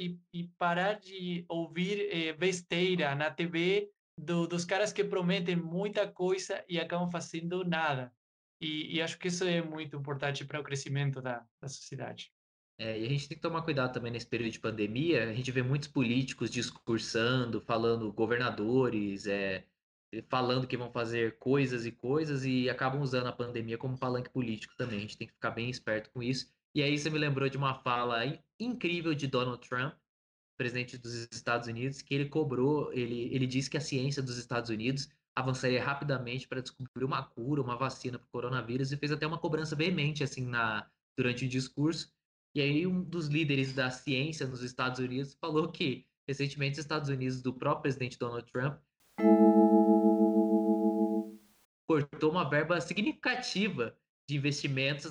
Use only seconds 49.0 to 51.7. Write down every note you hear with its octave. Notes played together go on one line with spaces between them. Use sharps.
G#3 A3 E4 A4 E5 G#5